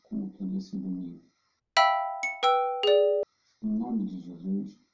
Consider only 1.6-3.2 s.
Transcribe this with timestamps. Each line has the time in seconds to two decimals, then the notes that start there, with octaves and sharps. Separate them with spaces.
1.77 E5 F5 G5 B5 E6 B6
2.23 C#7
2.43 B4 G5 E6 D7
2.83 G#4 D5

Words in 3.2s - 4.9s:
Em nome de Jesus,